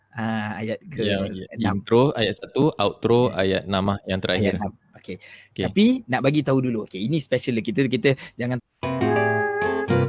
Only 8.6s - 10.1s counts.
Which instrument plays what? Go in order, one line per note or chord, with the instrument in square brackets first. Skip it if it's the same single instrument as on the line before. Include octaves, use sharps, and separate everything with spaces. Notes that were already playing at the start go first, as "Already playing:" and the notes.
[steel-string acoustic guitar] C3 A#3 [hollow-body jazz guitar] B4
[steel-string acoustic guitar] A2 [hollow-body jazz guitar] C4 F4 F#4 [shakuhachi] G#4
[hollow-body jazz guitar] G4 D5
[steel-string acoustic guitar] A3 C4 A4
[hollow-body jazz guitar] G2 C3 [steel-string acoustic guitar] A#3 F4 B4 [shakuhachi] A#4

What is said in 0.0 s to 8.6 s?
Ha, ayat ke yang 6. intro ayat satu, outro ayat enam lah yang terakhir. Ayat 6. Okay. Okay. Tapi nak bagi tahu dulu. Okay, ini special lah. Kita kita jangan